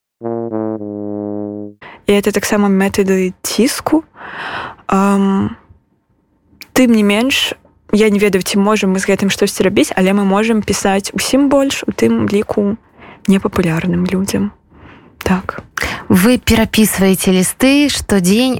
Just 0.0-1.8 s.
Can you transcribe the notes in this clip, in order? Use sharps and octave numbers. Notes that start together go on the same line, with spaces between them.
A#2
A2
G#2